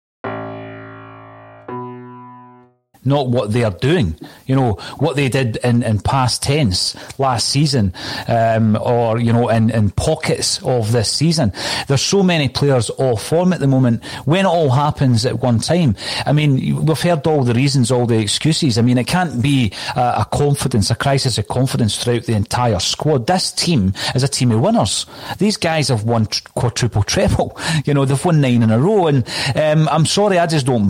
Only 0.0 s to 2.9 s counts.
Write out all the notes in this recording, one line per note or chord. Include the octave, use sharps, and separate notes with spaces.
A1
B2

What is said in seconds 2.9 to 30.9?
not what they are doing. You know, what they did in, in past tense last season um, or you know in, in pockets of this season. There's so many players off form at the moment. When it all happens at one time, I mean, we've heard all the reasons, all the excuses. I mean, it can't be a, a confidence, a crisis of confidence throughout the entire squad. This team is a team of winners. These guys have won quadruple treble. You know, they've won nine in a row, and um, I'm sorry, I just don't